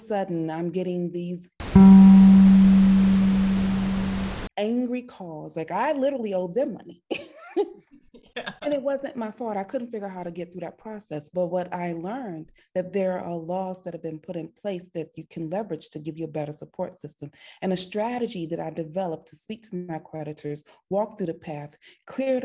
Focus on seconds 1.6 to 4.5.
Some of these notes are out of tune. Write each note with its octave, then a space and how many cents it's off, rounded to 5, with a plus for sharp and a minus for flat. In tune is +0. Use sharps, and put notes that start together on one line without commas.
G3 -30